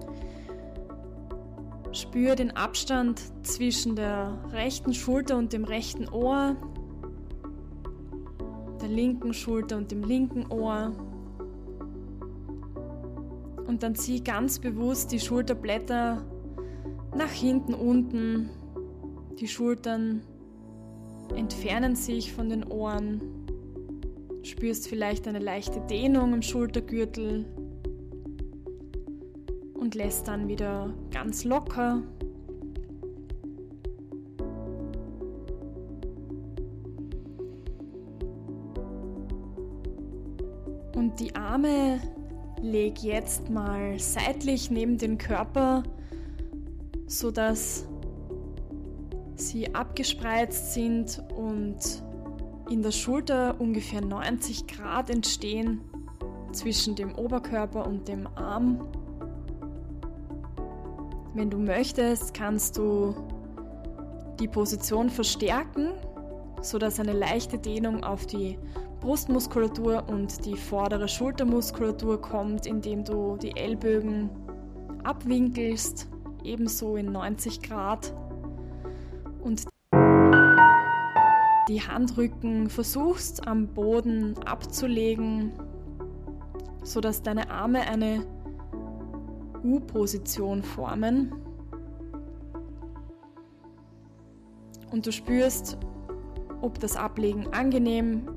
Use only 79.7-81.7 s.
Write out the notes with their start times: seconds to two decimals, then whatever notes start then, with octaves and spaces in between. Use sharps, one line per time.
79.93 F#1
80.33 F#6
80.58 A#5
81.16 A5